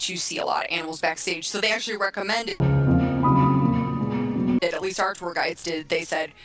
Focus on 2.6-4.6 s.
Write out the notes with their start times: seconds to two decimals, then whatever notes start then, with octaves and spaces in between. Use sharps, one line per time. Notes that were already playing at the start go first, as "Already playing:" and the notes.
Already playing: C#2 C#3 F3 F6
2.87 F2 F3 A#3
3.23 F2 C#3 F#3 B5 D#6
3.61 A#2 F3 A#3
3.99 A#2 G#3 B3
4.36 B2 F#3 B3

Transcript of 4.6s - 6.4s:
it, at least our tour guides did. They said